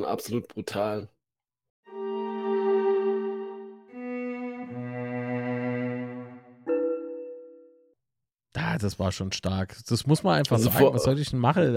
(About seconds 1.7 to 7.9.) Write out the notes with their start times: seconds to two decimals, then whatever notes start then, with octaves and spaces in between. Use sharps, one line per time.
1.89 A3 G4 A#5
3.93 B3
4.69 B2
6.66 D4 E4 B4